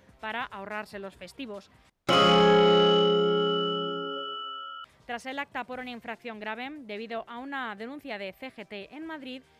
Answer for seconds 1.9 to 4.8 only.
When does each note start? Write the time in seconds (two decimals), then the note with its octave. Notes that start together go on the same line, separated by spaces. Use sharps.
2.09 F3 G#3 C#4 G#4 E6 F6 F#7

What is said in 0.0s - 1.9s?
para ahorrarse los festivos.